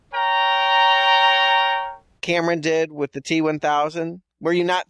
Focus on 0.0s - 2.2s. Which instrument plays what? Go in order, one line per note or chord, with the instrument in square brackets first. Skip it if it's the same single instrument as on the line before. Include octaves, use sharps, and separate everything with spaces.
[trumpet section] A#4 C#5 G5 A#5